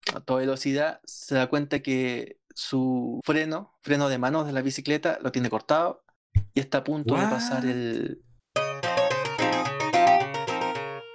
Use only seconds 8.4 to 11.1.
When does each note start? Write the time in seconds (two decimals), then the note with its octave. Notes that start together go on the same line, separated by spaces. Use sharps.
8.56 C#3 D#5
8.83 F3 C4 D#4 C5
8.97 C#5
9.10 C#3 C5
9.25 A#4
9.38 F3 C4 D#4 G#4
9.52 G#4
9.65 C#3
9.80 D#4
9.93 F3 C4 D#4 F4
10.07 G4
10.20 C#3
10.34 A#4
10.47 F3 C4 D#4 A#4
10.61 A#4
10.75 C#3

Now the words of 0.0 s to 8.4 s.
a toda velocidad, se da cuenta que su freno, freno de manos de la bicicleta, lo tiene cortado y está a punto de pasar el,